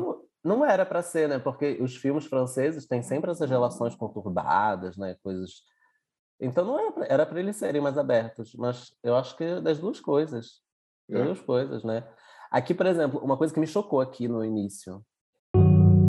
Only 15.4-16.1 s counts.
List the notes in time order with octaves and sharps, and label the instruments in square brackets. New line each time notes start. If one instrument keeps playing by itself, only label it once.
[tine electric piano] G2 D#3 F#3 F#4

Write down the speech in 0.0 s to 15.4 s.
Não, não era para ser, né? Porque os filmes franceses têm sempre essas relações conturbadas, né? Coisas. Então não era pra, era para eles serem mais abertos, mas eu acho que é das duas coisas, das É. duas coisas, né? Aqui, por exemplo, uma coisa que me chocou aqui no início,